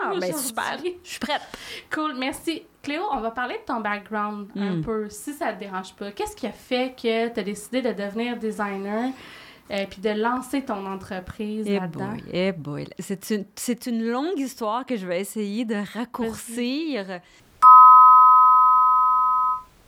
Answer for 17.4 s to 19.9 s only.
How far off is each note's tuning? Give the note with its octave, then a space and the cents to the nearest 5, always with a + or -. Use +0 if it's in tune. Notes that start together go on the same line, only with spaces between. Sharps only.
B5 +45 D#6 +35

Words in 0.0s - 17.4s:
Ah, ben super. Je suis prête. Cool, merci. Cléo, on va parler de ton background un hmm. peu, si ça te dérange pas. Qu'est-ce qui a fait que tu as décidé de devenir designer? et euh, puis de lancer ton entreprise eh là-dedans? Eh boy, c'est une, c'est une longue histoire que je vais essayer de raccourcir.